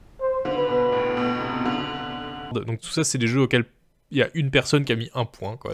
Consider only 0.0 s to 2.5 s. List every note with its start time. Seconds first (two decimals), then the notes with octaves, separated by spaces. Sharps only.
0.21 C5
0.45 D3
0.56 B4
0.68 B2
0.92 A2
1.17 B2
1.41 C3
1.65 D3